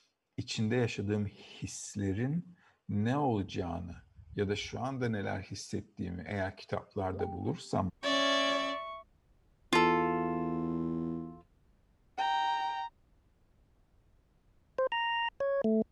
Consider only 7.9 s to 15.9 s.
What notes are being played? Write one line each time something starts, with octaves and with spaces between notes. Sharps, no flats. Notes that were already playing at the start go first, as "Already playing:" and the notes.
C#4 D5 E5 C#6
E2 F4 A4
G5 A#5
C5
A#5
C#5
A3